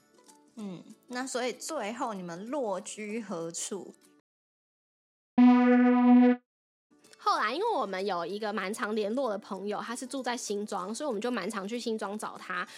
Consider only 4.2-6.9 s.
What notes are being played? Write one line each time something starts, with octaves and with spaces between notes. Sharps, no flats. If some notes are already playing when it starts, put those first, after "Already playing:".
B3